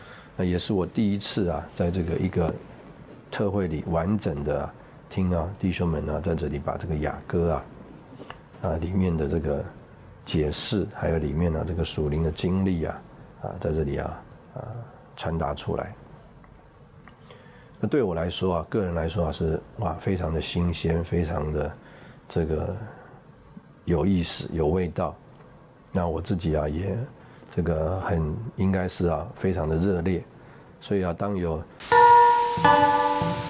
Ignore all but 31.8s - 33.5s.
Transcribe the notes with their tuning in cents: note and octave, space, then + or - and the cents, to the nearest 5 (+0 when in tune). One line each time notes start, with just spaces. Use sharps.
A#4 +40 A5 +20
D4 +0 B4 -5 A5 -35